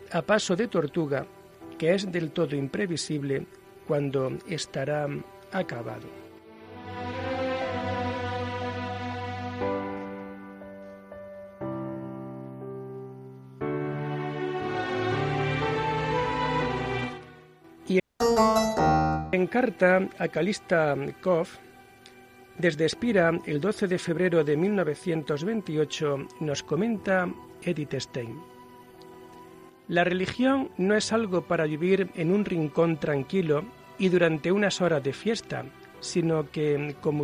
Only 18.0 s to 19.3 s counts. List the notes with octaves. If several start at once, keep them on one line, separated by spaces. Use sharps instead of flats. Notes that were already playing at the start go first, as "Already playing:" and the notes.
A#3
A3
E5
D#2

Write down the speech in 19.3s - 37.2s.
en carta a Calista Koff, desde Espira, el 12 de febrero de 1928, nos comenta Edith Stein. La religión no es algo para vivir en un rincón tranquilo y durante unas horas de fiesta, sino que, como